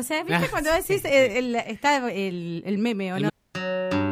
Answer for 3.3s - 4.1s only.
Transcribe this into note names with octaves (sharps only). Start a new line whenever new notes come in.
F#3
G2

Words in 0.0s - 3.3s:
O sea, ¿viste Ah, cuando decís el, el- está el, el meme o El no